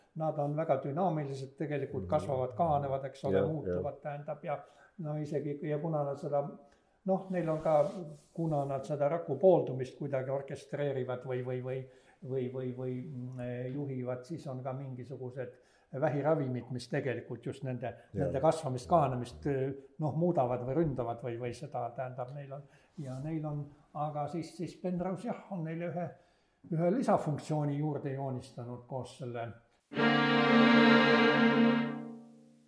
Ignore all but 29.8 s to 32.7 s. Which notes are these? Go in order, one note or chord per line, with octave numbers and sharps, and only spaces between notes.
D3 A#3 C4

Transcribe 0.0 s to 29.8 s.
nad on väga dünaamilised, tegelikult kasvavad, kahanevad, eks ole, muutuvad, tähendab ja no isegi ja kuna nad seda noh, neil on ka, kuna nad seda raku pooldumist kuidagi orkestreerivad või, või, või või, või, või mm, juhivad, siis on ka mingisugused vähiravimid, mis tegelikult just nende, nende kasvamist, kahanemist noh, muudavad või ründavad või, või seda tähendab, neil on ja neil on, aga siis, siis Penrose jah, on neile ühe, ühe lisafunktsiooni juurde joonistanud koos selle